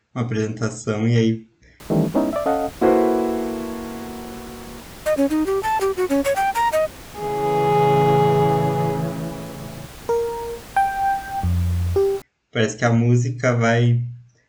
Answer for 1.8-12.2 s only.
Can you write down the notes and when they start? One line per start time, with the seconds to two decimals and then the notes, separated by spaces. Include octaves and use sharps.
1.90 D#3 E3 G3 A3 C#4
2.14 G#3 B3 C#4 D#4 E4
2.33 D5 E5
2.46 C#4 A4 D#5 F5 F#5
2.81 A#3 E4 F#4 A4 B4 C5
5.06 D#5
5.17 C#4
5.30 D#4
5.46 G4
5.63 A5
5.81 G4
5.97 F#4
6.10 C#4
6.25 C#5
6.36 G5
6.55 A#5
6.73 D#5
7.19 A2 C#3 E3 G#4
10.09 A#4
10.76 G5
11.43 F2
11.96 G4